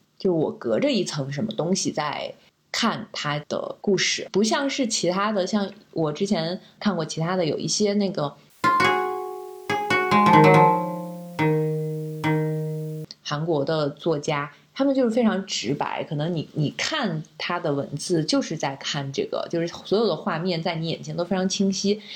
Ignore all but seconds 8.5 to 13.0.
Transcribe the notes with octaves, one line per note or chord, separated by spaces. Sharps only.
F4
F#4 G#4
G#4
F#4
G#3
F3
D#3
F#3
F3
D#3
D#3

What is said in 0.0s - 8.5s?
就是我隔着一层什么东西在看他的故事，不像是其他的，像我之前看过其他的有一些那个